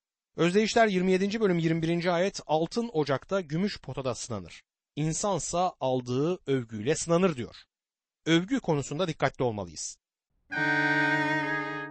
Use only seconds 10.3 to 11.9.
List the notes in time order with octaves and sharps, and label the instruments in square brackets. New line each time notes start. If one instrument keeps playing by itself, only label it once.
[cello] D3 D#4 [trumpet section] F#5 G5
[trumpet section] G#4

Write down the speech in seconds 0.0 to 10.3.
Özdeyişler 27. bölüm 21. ayet altın ocakta gümüş potada sınanır. İnsansa aldığı övgüyle sınanır diyor. Övgü konusunda dikkatli olmalıyız.